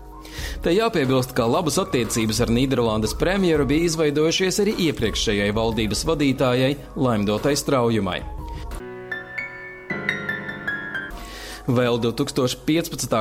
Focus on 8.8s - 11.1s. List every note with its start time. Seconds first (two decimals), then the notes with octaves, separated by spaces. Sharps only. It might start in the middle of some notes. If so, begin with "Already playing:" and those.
Already playing: B2 F#3 B3
9.12 A6
9.38 C#7
9.90 G2 D3 F3 G#3 B6
10.09 A#6
10.29 A6
10.49 A6
10.68 G#6
10.95 G6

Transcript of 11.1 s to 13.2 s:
Vēl 2015.